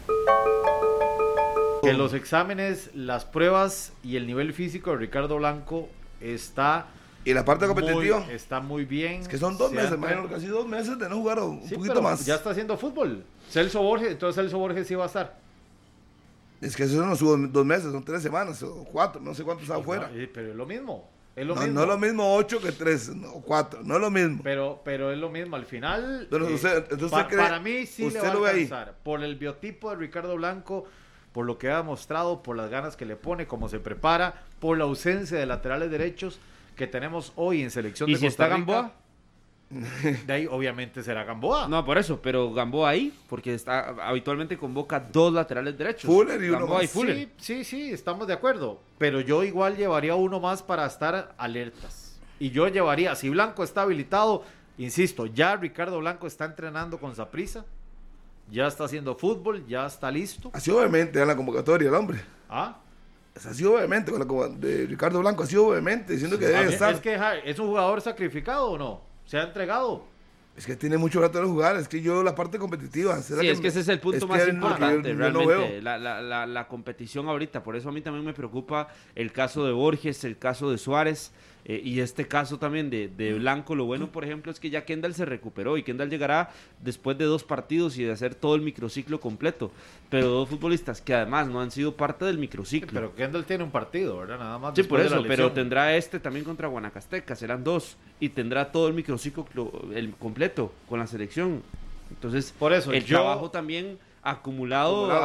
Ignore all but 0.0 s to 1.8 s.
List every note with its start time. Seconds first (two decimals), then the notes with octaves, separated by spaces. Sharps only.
0.09 A4
0.27 C#5 E5 G5 C#6
0.46 A4
0.64 D5 A5
0.82 A4
1.01 D5 A5
1.19 A4
1.37 D5 A5
1.56 A4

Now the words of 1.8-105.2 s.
que los exámenes, las pruebas y el nivel físico de Ricardo Blanco está Y la parte competitiva. muy, está muy bien. Es que son dos Se meses, imagino, casi dos meses de no jugar un Sí, poquito más. Ya está haciendo fútbol. Celso Borges, entonces Celso Borges sí va a estar. Es que eso no subo dos meses, son tres semanas o cuatro, no sé cuánto está afuera. Eh, Pero es lo mismo. Es lo No, mismo. no es lo mismo ocho que tres, no, cuatro, no es lo mismo. Pero, pero es lo mismo. Al final, Pero eh, usted- entonces pa- usted cree- para mí sí usted le va a ahí. alcanzar. Por el biotipo de Ricardo Blanco, por lo que ha mostrado, por las ganas que le pone, cómo se prepara, por la ausencia de laterales derechos que tenemos hoy en selección ¿Y de si Costa está Rica. Gamboa? De ahí obviamente será Gamboa. No, por eso, pero Gamboa ahí, porque está habitualmente convoca dos laterales derechos. Fuller y uno Gamboa y más. Fuller. Sí, sí, sí, estamos de acuerdo. Pero yo igual llevaría uno más para estar alertas. Y yo llevaría, si Blanco está habilitado, insisto, ya Ricardo Blanco está entrenando con Saprisa, ya está haciendo fútbol, ya está listo. Así obviamente en la convocatoria el hombre. Ah, Es así obviamente con la de Ricardo Blanco, así obviamente, diciendo que a debe mí- estar. es que es un jugador sacrificado o no, se ha entregado. Es que tiene mucho rato de jugar, es que yo la parte competitiva. ¿será Sí, es que ese es el punto es más importante, yo- yo no realmente, la, la, la, la competición ahorita. Por eso a mí también me preocupa el caso de Borges, el caso de Suárez eh, y este caso también de, de Blanco. Lo bueno, por ejemplo, es que ya Kendall se recuperó y Kendall llegará después de dos partidos y de hacer todo el microciclo completo. Pero dos futbolistas que además no han sido parte del microciclo. Pero Kendall tiene un partido, ¿verdad? Nada más. Sí, por eso, pero tendrá este también contra Guanacasteca, serán dos, y tendrá todo el microciclo clo- el completo con la selección. Entonces, Por eso, el yo- trabajo también acumulado, Acumulado.